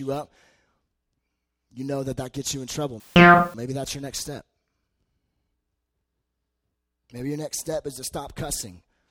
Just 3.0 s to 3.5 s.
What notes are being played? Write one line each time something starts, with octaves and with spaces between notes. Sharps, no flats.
F3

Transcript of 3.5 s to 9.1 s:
Maybe that's your next step. Maybe your next step is to stop cussing.